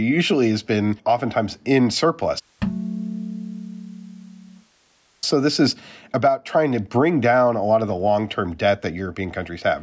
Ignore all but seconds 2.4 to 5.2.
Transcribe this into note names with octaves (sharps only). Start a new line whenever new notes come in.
F#3 A3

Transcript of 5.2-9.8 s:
So this is about trying to bring down a lot of the long-term debt that European countries have.